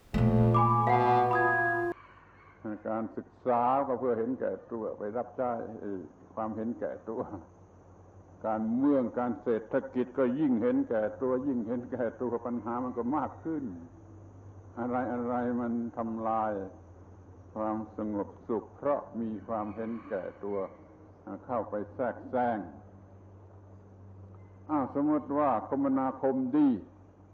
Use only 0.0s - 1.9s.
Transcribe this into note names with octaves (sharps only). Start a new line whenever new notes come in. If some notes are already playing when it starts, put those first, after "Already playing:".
F2 A#2 A3
G#5 B5 D6
B2 F5 F#5
F4 B5 D#6 G#6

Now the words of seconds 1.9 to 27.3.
การศึกษาก็เพื่อเห็นแก่ตัวไปรับใช้ความเห็นแก่ตัวการเมืองการเศรษฐกิจก็ยิ่งเห็นแก่ตัวยิ่งเห็นแก่ตัวปัญหามันก็มากขึ้นอะไรอะไรมันทำลายความสงบสุข เพราะมีความเห็นแก่ตัวเข้าไปแทรกแซงอ้าวสมมติว่าคมนาคมดี